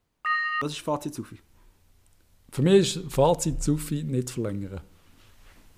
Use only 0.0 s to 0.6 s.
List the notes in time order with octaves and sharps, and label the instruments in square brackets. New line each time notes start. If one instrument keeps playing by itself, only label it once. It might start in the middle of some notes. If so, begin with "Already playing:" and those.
[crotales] D#6 A#6 F7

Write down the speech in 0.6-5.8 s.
Was ist Fazit Zufi? Für mich ist Fazit Sufi nicht verlängern.